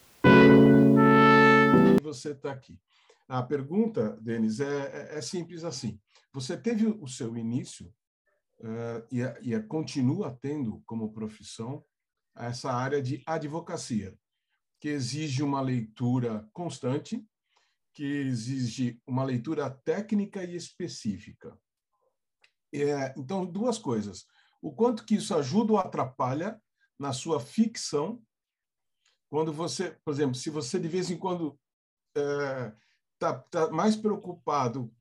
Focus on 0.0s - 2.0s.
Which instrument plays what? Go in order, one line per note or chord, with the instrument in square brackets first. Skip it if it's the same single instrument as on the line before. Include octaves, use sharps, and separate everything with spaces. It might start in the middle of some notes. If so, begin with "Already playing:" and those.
[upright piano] C#3 F#3 A3 [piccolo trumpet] B4
[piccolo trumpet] A4
[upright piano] E3 G3 B3